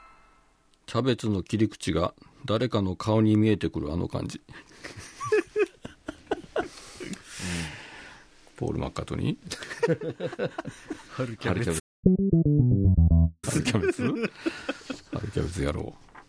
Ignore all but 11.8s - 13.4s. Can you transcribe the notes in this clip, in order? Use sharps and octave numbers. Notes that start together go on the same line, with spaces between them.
F#3
G3
E3
D3
B2
G2
F#2
E2
E2